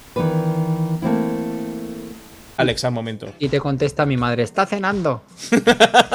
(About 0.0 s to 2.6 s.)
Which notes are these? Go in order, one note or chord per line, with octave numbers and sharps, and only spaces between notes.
D#3 E3 B3 D4 B4
A3 A#3 C4 E4